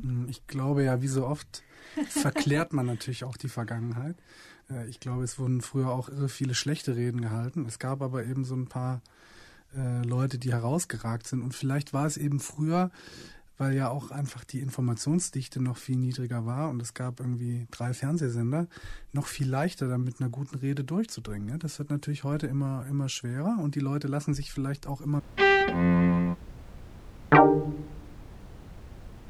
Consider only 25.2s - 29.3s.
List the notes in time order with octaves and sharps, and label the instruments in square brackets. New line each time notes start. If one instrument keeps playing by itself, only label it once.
[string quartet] G4
F2
[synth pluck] D3 D#3 G4 A#4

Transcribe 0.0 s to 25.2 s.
Hm, ich glaube ja, wie so oft verklärt man natürlich auch die Vergangenheit. Äh, ich glaube, es wurden früher auch irre viele schlechte Reden gehalten. Es gab aber eben so ein paar äh, Leute, die herausgeragt sind. Und vielleicht war es eben früher weil ja auch einfach die Informationsdichte noch viel niedriger war und es gab irgendwie drei Fernsehsender, noch viel leichter dann mit einer guten Rede durchzudringen. Ja? Das wird natürlich heute immer, immer schwerer und die Leute lassen sich vielleicht auch immer